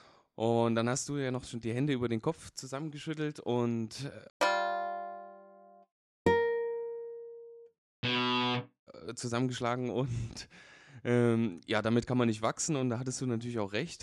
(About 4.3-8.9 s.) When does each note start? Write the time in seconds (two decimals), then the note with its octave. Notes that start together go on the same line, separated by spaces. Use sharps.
4.41 G3 F4
6.26 A#4
8.04 B2